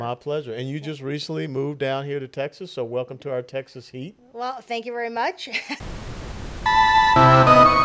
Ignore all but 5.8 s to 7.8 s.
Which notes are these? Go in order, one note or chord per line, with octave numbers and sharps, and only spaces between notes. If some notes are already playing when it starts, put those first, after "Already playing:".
A5 B5
C3 E4
B3 D#4 D#5
C#6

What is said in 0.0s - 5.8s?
It's my pleasure. And you just recently moved down here to Texas, so welcome to our Texas heat. Well, thank you very much.